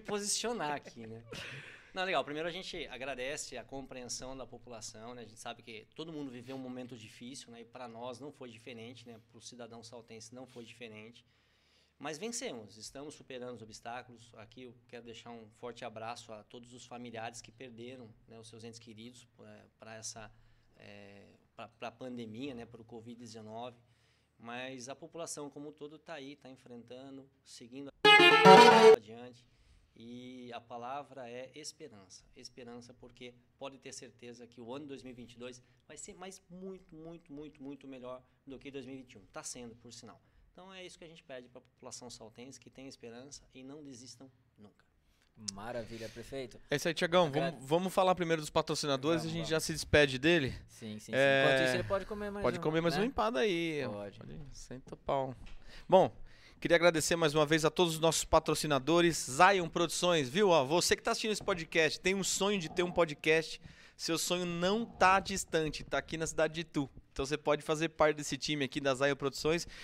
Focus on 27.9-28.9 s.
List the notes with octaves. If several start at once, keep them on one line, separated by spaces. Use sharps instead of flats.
G#4
F4
A4
F#3
A#3
A3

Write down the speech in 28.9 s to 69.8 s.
adiante. E a palavra é esperança. Esperança porque pode ter certeza que o ano 2022 vai ser mais muito, muito, muito, muito melhor do que 2021. Está sendo, por sinal. Então é isso que a gente pede para a população saltense, que tenha esperança e não desistam nunca. Maravilha, prefeito. É isso aí, Tiagão. Agrade- Vamos, vamos falar primeiro dos patrocinadores e a gente vamos. já se despede dele. Sim, sim, sim. É, Enquanto isso, ele pode comer mais Pode um, comer mais né? uma empada aí. Pode. Senta o pau. Bom, queria agradecer mais uma vez a todos os nossos patrocinadores. Zion Produções, viu? Ó, você que está assistindo esse podcast, tem um sonho de ter um podcast. Seu sonho não tá distante, tá aqui na cidade de Tu. Então você pode fazer parte desse time aqui da Zion Produções